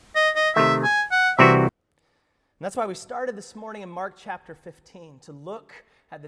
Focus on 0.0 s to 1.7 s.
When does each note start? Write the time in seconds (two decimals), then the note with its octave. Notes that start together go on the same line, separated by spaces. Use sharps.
0.15 D#5
0.36 D#5
0.55 C3 D#3 A3 E5
0.84 G#5
1.11 F#5
1.38 C2 C3 E3 C4 F#4 E5